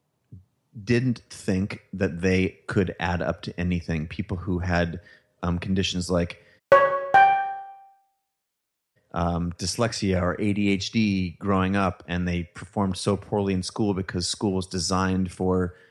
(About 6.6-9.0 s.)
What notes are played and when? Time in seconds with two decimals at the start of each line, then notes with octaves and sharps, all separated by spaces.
6.72 C#5
7.14 G5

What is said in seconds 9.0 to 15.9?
um, dyslexia or ADHD growing up and they performed so poorly in school because school was designed for